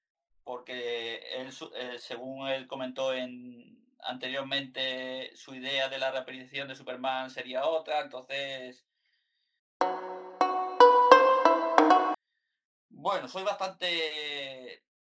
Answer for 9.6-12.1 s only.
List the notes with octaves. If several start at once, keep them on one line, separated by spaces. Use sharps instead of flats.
F#3
F#4
B4
C5
E4
D#3
F#4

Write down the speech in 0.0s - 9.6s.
porque él, eh, según él comentó en, anteriormente su idea de la reaparición de Superman sería otra, entonces,